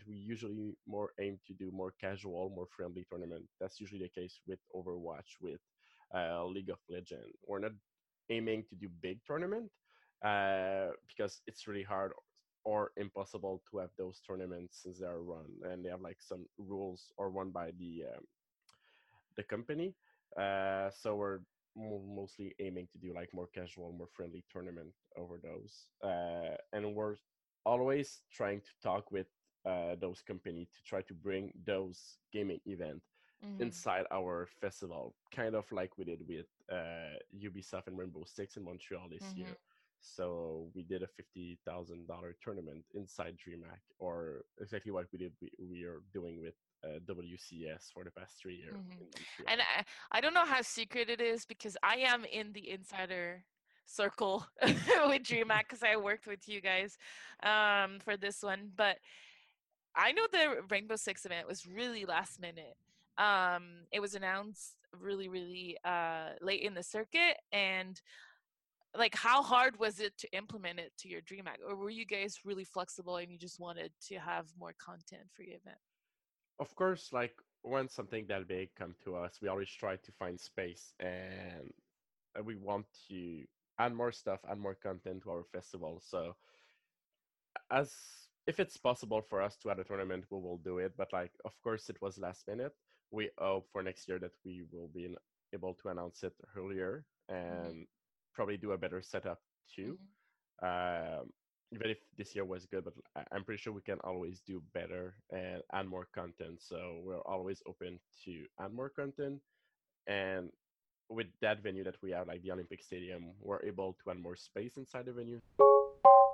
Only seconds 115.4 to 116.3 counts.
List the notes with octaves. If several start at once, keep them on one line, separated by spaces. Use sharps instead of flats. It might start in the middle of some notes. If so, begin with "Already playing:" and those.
G#4 C#5 G#5 C#6
C#5 G5 C6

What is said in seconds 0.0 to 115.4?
we usually more aim to do more casual, more friendly tournament. That's usually the case with Overwatch, with uh, League of Legends. We're not aiming to do big tournament uh, because it's really hard or impossible to have those tournaments since they are run and they have like some rules or run by the um, the company. Uh, so we're mostly aiming to do like more casual, more friendly tournament over those, uh, and we're always trying to talk with uh, those company to try to bring those gaming event Mhm. inside our festival, kind of like we did with uh, Ubisoft and Rainbow Six in Montreal this year. So we did a fifty thousand dollar tournament inside DreamHack, or exactly what we did. We, we are doing with uh, WCS for the past three years. Mhm. And I, I don't know how secret it is because I am in the insider circle with DreamHack because I worked with you guys um, for this one. But I know the Rainbow Six event was really last minute. Um, it was announced really, really uh, late in the circuit. And like, how hard was it to implement it to your DreamHack? Or were you guys really flexible and you just wanted to have more content for your event? Of course, like when something that big come to us, we always try to find space and uh, we want to add more stuff, add more content to our festival. So as if it's possible for us to add a tournament, we will do it. But like, of course, it was last minute. We hope for next year that we will be able to announce it earlier and probably do a better setup too. Mhm. Um, even if this year was good, but I'm pretty sure we can always do better and add more content. So we're always open to add more content. And with that venue that we have, like the Olympic Stadium, we're able to add more space inside the venue.